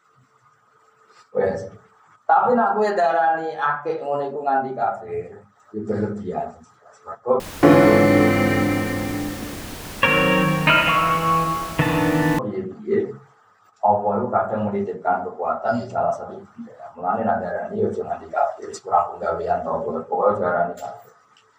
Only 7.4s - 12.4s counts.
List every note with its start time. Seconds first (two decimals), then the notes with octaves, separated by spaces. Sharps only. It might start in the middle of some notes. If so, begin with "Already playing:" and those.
7.63 G#2 D3 E3 C4 C#4 F4
10.03 D#3 F#3 C4 A#4 C#5
10.67 D#4 E4 F6
10.87 E3 F5 C#6 E6
11.79 D#3 E3 B3 D4 A5